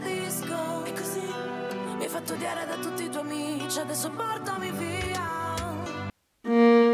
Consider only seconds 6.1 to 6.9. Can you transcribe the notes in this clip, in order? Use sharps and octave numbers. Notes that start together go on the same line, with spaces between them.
A#3